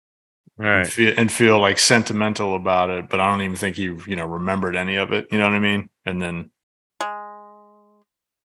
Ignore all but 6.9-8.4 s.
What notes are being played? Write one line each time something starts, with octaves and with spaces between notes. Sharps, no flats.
G#3